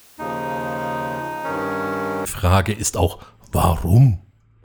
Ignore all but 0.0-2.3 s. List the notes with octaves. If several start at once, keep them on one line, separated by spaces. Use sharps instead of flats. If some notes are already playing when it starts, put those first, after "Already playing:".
D#2 C#3 F3 D#4
G2 D#3 C#4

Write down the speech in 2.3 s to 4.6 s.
Frage ist auch Warum?